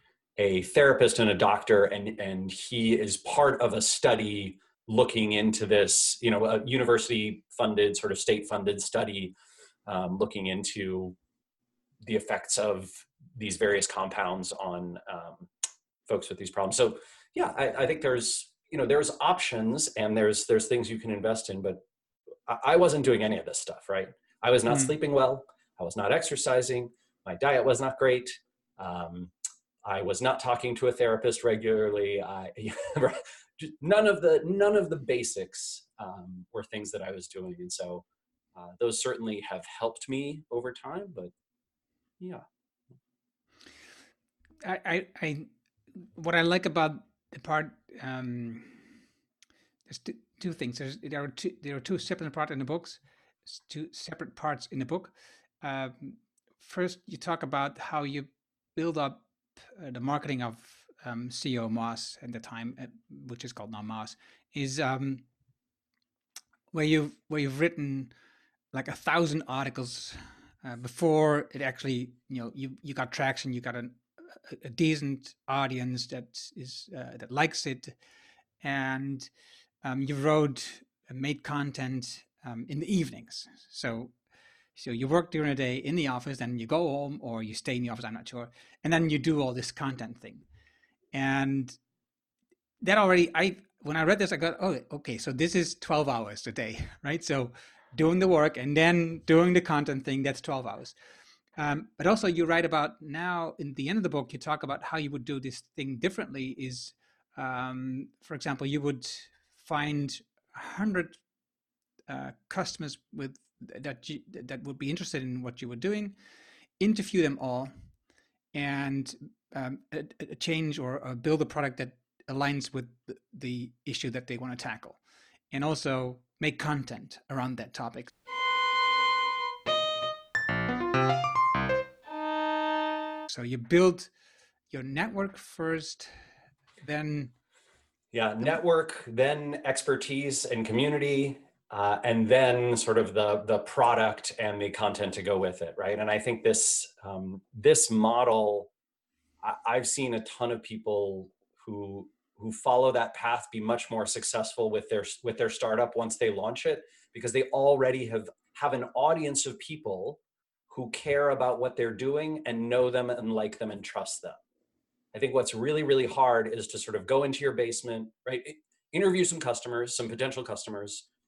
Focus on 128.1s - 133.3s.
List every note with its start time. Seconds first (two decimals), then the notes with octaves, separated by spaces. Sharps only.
128.31 B4 C6
129.66 D#5
130.35 A6
130.48 A#1
130.69 B3
130.80 F4
130.94 C3
131.09 F5
131.24 D6
131.35 C6
131.54 C2
131.69 C5
132.09 D#4 A5